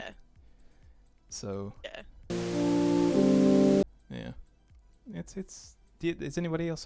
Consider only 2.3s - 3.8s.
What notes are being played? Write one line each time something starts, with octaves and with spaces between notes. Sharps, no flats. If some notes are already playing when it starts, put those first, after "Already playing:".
Already playing: A#2 F3
D4
D3 G3 C4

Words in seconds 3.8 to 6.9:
yeah, it's it's. You, is anybody else?